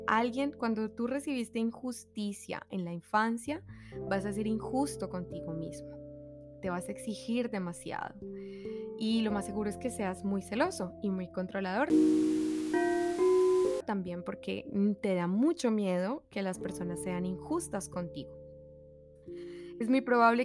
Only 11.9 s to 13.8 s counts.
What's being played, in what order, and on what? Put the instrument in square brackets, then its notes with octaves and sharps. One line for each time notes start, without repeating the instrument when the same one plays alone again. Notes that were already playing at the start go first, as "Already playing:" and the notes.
Already playing: [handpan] A#3 D#4 F#4 A#4
[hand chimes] F4
F#4
[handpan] G#4 C5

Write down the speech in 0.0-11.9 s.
alguien, cuando tú recibiste injusticia en la infancia, vas a ser injusto contigo mismo, te vas a exigir demasiado. Y lo más seguro es que seas muy celoso y muy controlador